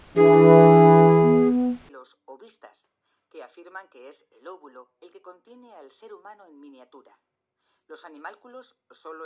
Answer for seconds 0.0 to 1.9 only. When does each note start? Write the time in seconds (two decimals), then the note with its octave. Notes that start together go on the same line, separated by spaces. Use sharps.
0.16 E3 D4 G#4
1.22 B3